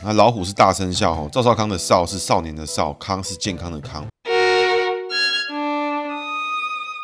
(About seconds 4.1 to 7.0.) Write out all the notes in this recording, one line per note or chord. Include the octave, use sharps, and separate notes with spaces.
F#4 A#4
F6 G#6
D4
D#6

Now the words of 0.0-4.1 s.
那老虎是大生肖哦。赵少康的少是少年的少，康是健康的康。